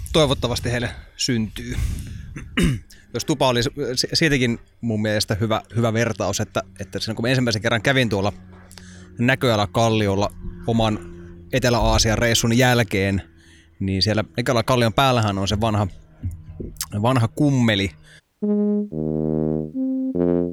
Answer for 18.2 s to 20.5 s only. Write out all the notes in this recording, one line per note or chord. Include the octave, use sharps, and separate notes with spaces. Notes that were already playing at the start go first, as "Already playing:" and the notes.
G#3
D#2
C4
F2